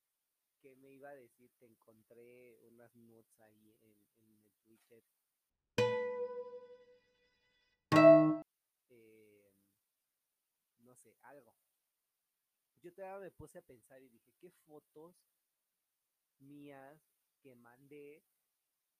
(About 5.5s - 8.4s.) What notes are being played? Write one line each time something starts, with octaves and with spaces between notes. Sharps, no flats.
B4
D#3 E5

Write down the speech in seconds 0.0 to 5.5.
que me iba a decir, te encontré unas notes ahí en, el Twitter,